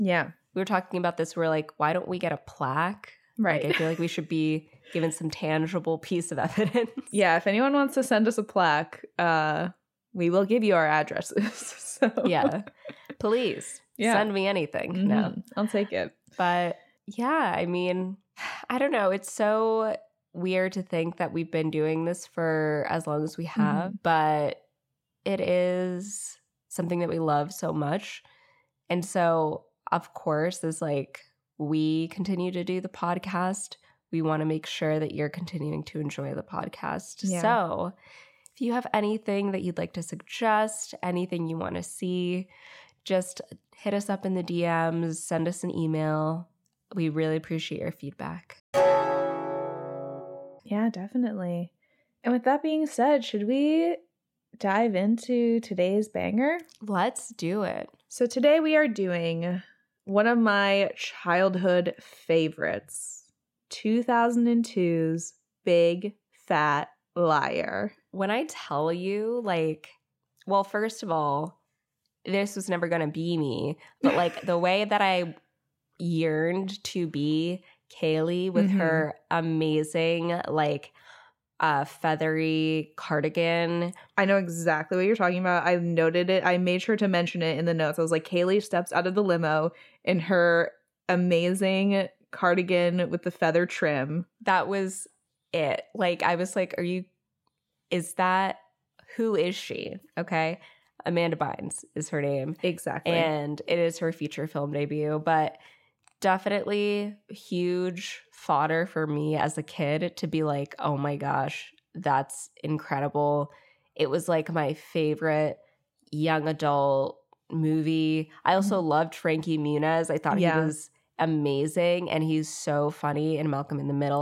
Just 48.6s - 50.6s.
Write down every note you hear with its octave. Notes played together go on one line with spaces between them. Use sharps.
C#3 E3 F#4 A4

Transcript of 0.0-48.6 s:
Yeah. We were talking about this. We're like, why don't we get a plaque? Right. Like, I feel like we should be given some tangible piece of evidence. yeah. If anyone wants to send us a plaque, uh, we will give you our addresses. so, yeah. Please Yeah. send me anything. Mhm. No. I'll take it. But yeah, I mean, I don't know. It's so weird to think that we've been doing this for as long as we have, but it is something that we love so much. And so, of course, as like we continue to do the podcast, we want to make sure that you're continuing to enjoy the podcast. Yeah. So, if you have anything that you'd like to suggest, anything you want to see, just hit us up in the DMs, send us an email. We really appreciate your feedback.